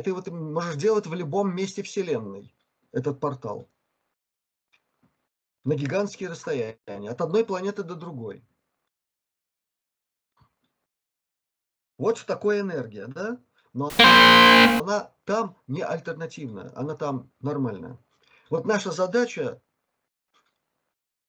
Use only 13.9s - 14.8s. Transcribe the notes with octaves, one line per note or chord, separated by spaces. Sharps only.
A#3 C5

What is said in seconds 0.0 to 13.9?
ты вот можешь делать в любом месте Вселенной этот портал. На гигантские расстояния, от одной планеты до другой. Вот что такое энергия, да? но